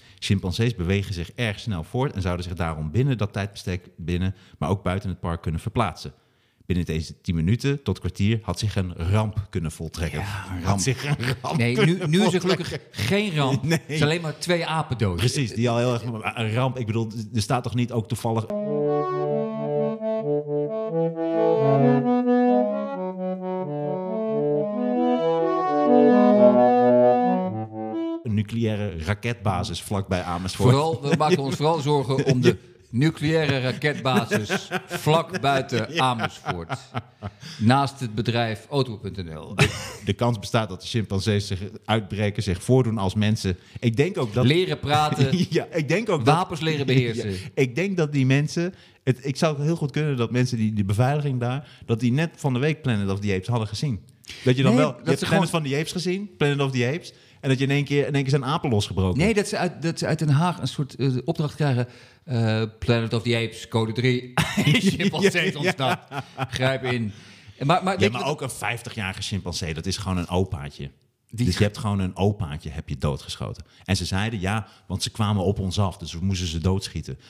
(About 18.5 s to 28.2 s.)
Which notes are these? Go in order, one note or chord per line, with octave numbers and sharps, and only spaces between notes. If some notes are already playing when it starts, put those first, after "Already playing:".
Already playing: G#3
D3
F#4
D3
A3
D3
A3
A3
D3
D3
A3
E3
E3
A3
C#3
B3
B3
B3
G#3
C#4
F#3
F#3
F#3
D3
F#3
A3
D3
G#3
B3
E4
E3
F#4
D3
B3
G#3
B2
B3
B2
B3
F#3
A2
A2
E4